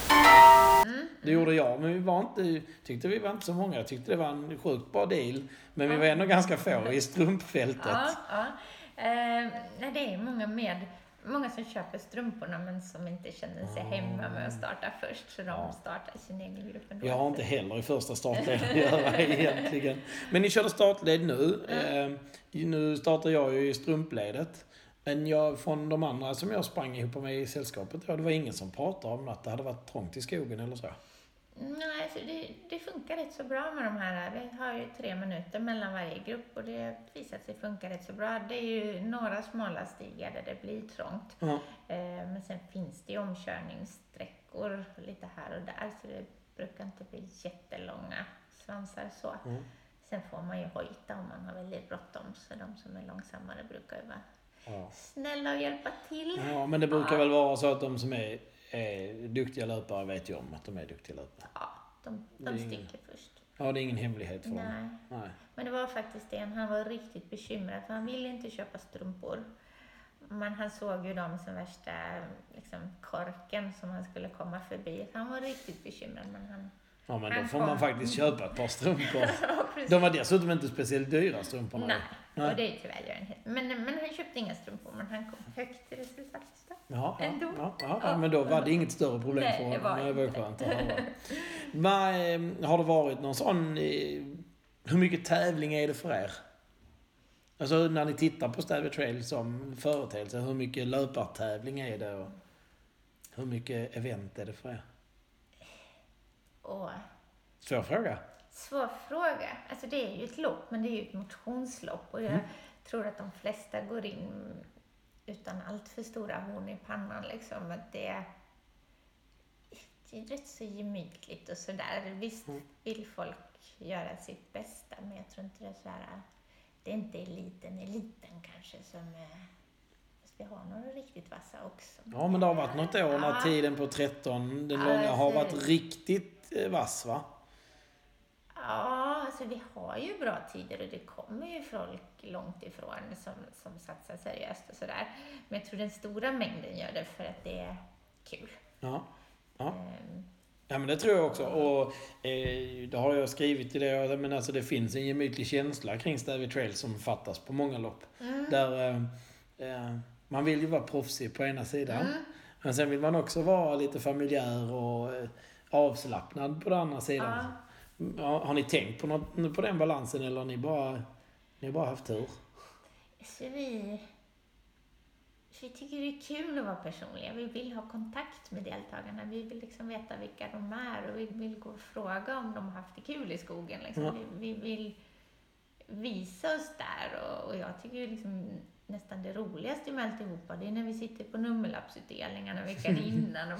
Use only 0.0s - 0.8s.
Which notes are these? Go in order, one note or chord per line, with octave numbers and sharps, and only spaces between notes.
D4 F#4 C6
G4 E5 A#5 E6